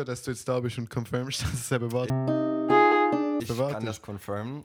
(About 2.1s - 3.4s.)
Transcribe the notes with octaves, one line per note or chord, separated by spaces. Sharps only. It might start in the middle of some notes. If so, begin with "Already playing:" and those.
Already playing: C3
D#4
F4 G#4
D4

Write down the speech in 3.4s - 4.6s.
ich für Wort kann ist. das confirmen,